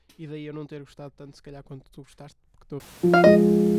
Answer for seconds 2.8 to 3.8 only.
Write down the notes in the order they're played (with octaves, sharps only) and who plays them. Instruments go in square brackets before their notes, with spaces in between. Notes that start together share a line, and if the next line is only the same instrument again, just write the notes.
[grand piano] F3
[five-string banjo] F5
[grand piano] G#3 [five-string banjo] D#5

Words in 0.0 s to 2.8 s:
e daí eu não ter gostado tanto, se calhar, quanto tu gostaste, porque estou a